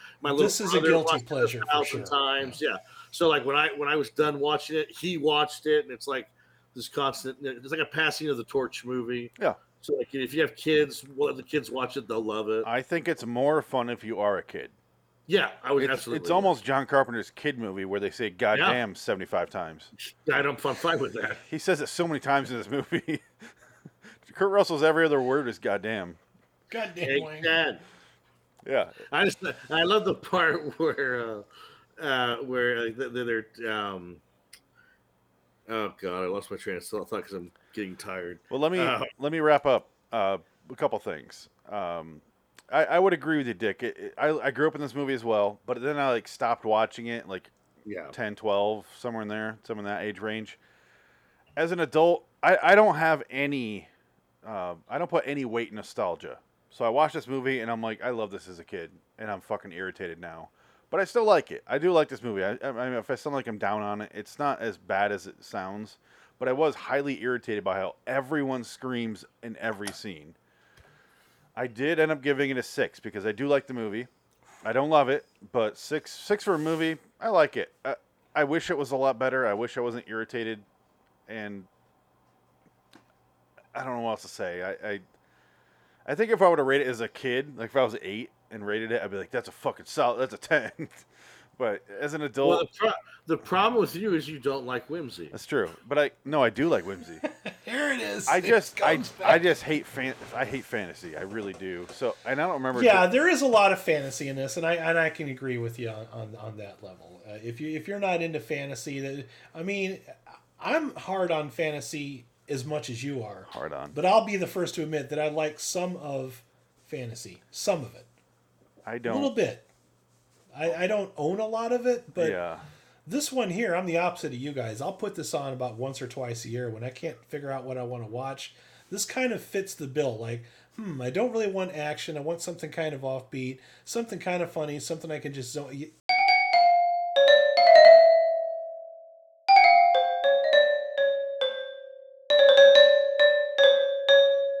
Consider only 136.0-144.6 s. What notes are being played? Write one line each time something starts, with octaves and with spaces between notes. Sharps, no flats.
F#5
G5
F#5
F5
C#5
D5
F5
E5
D#5
E5
G5
F#5
F5
C5
C#5
D#5
D5
C#5
C5
D5
C#5
C5
C#5
D5
D5
C#5
C5
C#5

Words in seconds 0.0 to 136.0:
My little This is a guilty pleasure a thousand sure. times. Yeah. So like when I when I was done watching it, he watched it, and it's like this constant. It's like a passing of the torch movie. Yeah. So like if you have kids, well, the kids watch it, they'll love it. I think it's more fun if you are a kid. yeah, I would It's, absolutely. it's almost John Carpenter's kid movie where they say "goddamn" seventy-five times. I don't. I'm fine with that. He says it so many times in this movie. Kurt Russell's every other word is "goddamn." God damn Hey, Wayne. Yeah, I just I love the part where uh, uh, where uh, they're, they're um, oh god I lost my train of thought because I'm getting tired. Well, let me Uh, let me wrap up uh, a couple things. Um, I, I would agree with you, Dick. It, it, I, I grew up in this movie as well, but then I like stopped watching it like Yeah, 10, 12, somewhere in there, some in that age range. As an adult, I, I don't have any, uh, I don't put any weight in nostalgia. So I watched this movie and I'm like, I love this as a kid, and I'm fucking irritated now. But I still like it. I do like this movie. I, I mean, if I sound like I'm down on it, it's not as bad as it sounds. But I was highly irritated by how everyone screams in every scene. I did end up giving it a six because I do like the movie. I don't love it, but six six for a movie, I like it. I, I wish it was a lot better. I wish I wasn't irritated, and I don't know what else to say. I I, I think if I would have rated it as a kid, like if I was eight and rated it, I'd be like, "That's a fucking solid. That's a 10. but as an adult, Well, the, pro- the problem with you is you don't like whimsy. that's true. But I no, I do like whimsy. Here it is. I just I, comes I just hate fan I hate fantasy. I really do. So and I don't remember. yeah, there is a lot of fantasy in this, and I and I can agree with you on on, on that level. Uh, if you if you're not into fantasy, that I mean, I'm hard on fantasy as much as you are. hard on. But I'll be the first to admit that I like some of fantasy, some of it, I a little don't. A little bit. I, I don't own a lot of it, but yeah. this one here, I'm the opposite of you guys. I'll put this on about once or twice a year when I can't figure out what I want to watch. This kind of fits the bill. Like, hmm, I don't really want action. I want something kind of offbeat, something kind of funny, something I can just zone.